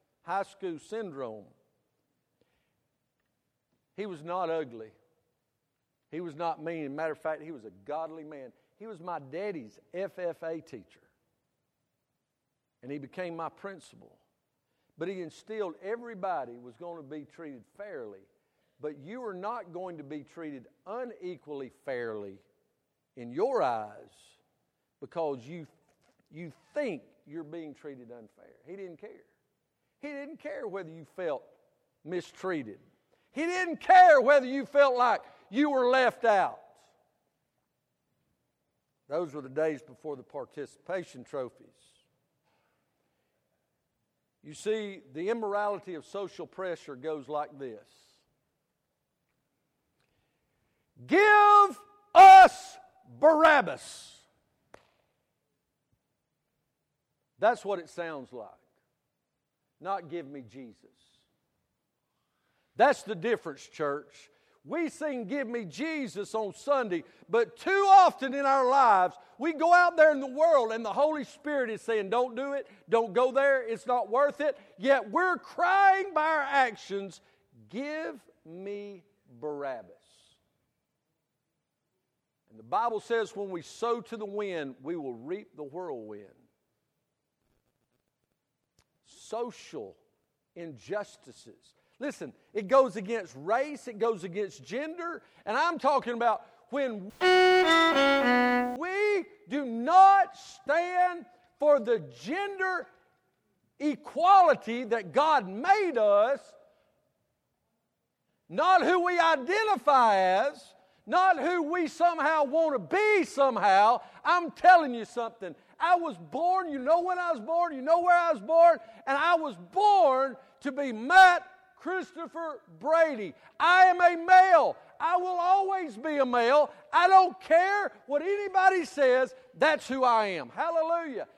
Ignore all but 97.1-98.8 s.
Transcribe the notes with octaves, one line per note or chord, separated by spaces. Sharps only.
F#4
E4
C#4
B3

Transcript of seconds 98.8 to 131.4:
we do not stand for the gender equality that God made us, not who we identify as, not who we somehow want to be somehow. I'm telling you something. I was born, you know when I was born, you know where I was born, and I was born to be Matt Christopher Brady. I am a male. I will always be a male. I don't care what anybody says. That's who I am. Hallelujah.